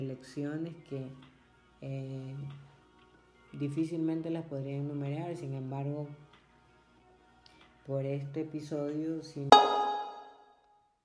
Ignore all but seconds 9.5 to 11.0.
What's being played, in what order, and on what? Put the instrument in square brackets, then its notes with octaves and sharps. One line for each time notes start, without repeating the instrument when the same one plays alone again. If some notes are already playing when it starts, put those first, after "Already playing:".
[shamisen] G#4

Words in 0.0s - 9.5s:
lecciones que eh, difícilmente las podría enumerar, sin embargo por este episodio